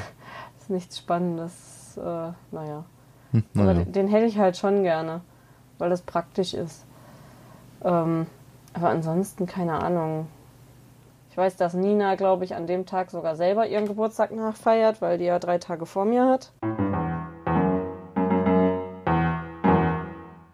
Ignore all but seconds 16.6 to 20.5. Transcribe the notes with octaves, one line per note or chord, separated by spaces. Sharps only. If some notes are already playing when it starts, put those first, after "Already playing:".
A2
G2
E2
E2
F#2
F#2
F#2
F#2
E2
F#2
E2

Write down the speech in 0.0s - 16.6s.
ist nichts Spannendes. Äh, naja. Hm, Aber naja. den, den hätte ich halt schon gerne, weil das praktisch ist. Ähm, aber ansonsten keine Ahnung. Ich weiß, dass Nina, glaube ich, an dem Tag sogar selber ihren Geburtstag nachfeiert, weil die ja drei Tage vor mir hat.